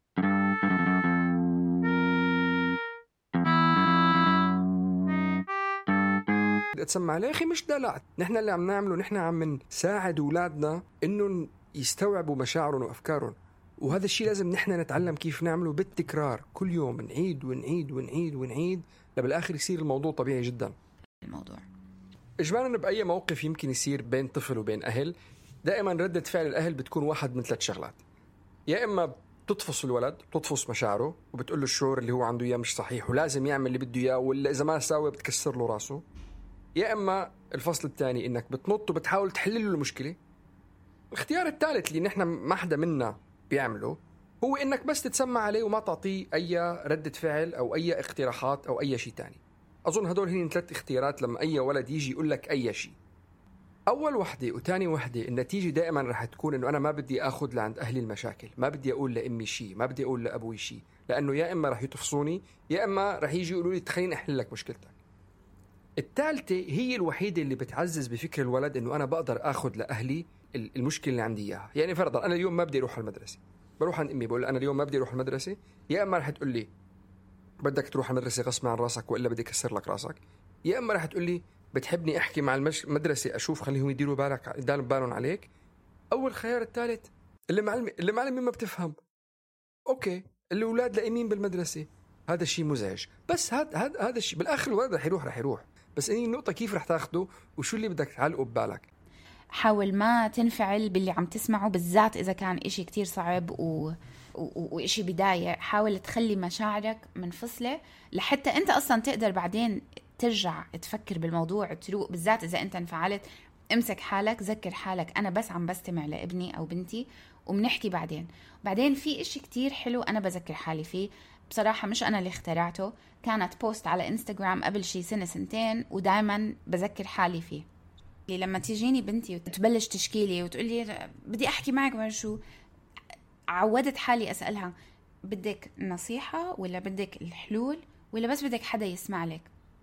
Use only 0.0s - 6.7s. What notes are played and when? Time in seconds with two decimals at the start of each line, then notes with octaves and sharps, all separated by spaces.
0.18 F#2
0.22 G2 A4
0.63 G2
0.70 F#2
0.79 F2
0.86 F#2
1.04 F2
1.84 A#4
3.35 F2
3.46 E2 E4
3.76 F#2
3.87 F2
4.15 F2
4.26 F#2
5.07 D#4
5.48 G4
5.88 G2 A4
6.28 G#2 G#4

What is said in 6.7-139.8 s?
بدي أتسمع. يا أخي مش دلع. نحن اللي عم نعمله نحن عم نساعد أولادنا إنهم يستوعبوا مشاعرهم وأفكارهم. وهذا الشيء لازم نحن نتعلم كيف نعمله بالتكرار. كل يوم نعيد ونعيد ونعيد ونعيد لبالآخر يصير الموضوع طبيعي جدا. الموضوع. اجمالا بأي موقف يمكن يصير بين طفل وبين أهل دائما ردة فعل الأهل بتكون واحد من ثلاث شغلات. يا إما بتطفص الولد بتطفص مشاعره وبتقول له الشعور اللي هو عنده إياه مش صحيح ولازم يعمل اللي بده إياه ولا إذا ما ساوى بتكسر له راسه. يا إما الفصل الثاني إنك بتنط وبتحاول تحل له المشكلة. الاختيار الثالث اللي نحن ما حدا منا بيعمله هو إنك بس تتسمع عليه وما تعطيه أي ردة فعل أو أي اقتراحات أو أي شيء ثاني أظن هدول هن ثلاث اختيارات لما أي ولد يجي يقول لك أي شيء أول وحدة وثاني وحدة النتيجة دائما رح تكون إنه أنا ما بدي آخذ لعند أهلي المشاكل ما بدي أقول لأمي شيء ما بدي أقول لأبوي شيء لأنه يا إما رح يتفصوني يا إما رح يجي يقولوا لي تخليني أحل لك مشكلتك. الثالثة هي الوحيدة اللي بتعزز بفكر الولد إنه أنا بقدر آخذ لأهلي المشكلة اللي عندي إياها. يعني فرضا أنا اليوم ما بدي أروح المدرسة. بروح عند أمي بقول أنا اليوم ما بدي أروح المدرسة. يا إما رح تقول لي بدك تروح المدرسة غصب عن راسك وإلا بدي أكسر لك راسك. يا إما رح تقول لي بتحبني أحكي مع المدرسة أشوف خليهم يديروا بالك بالهم عليك. أو الخيار الثالث اللي معلم اللي معلمين ما بتفهم. أوكي الأولاد لاقيمين بالمدرسة. هذا الشيء مزعج. بس هذا هذا هذا الشيء بالآخر الولد رح يروح رح يروح. بس إني النقطة كيف رح تاخده وشو اللي بدك تعلقه ببالك. حاول ما تنفعل باللي عم تسمعه بالذات إذا كان إشي كتير صعب و... وإشي بداية. حاول تخلي مشاعرك منفصلة لحتى أنت أصلا تقدر بعدين ترجع تفكر بالموضوع تروق. بالذات إذا أنت انفعلت امسك حالك ذكر حالك. أنا بس عم بستمع لابني أو بنتي وبنحكي بعدين. بعدين في إشي كتير حلو أنا بذكر حالي فيه. بصراحة مش أنا اللي اخترعته كانت بوست على انستغرام قبل شي سنة سنتين ودايما بذكر حالي فيه. لما تيجيني بنتي وتبلش تشكي لي وتقول لي بدي أحكي معك ما شو عودت حالي أسألها بدك نصيحة ولا بدك الحلول ولا بس بدك حدا يسمع لك؟